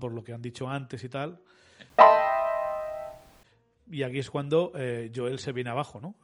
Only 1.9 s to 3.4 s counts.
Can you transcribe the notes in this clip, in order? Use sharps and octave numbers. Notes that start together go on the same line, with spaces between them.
D#5 E5 G5 A5 B5 C6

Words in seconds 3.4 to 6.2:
Y aquí es cuando eh, Joel se viene abajo, ¿no?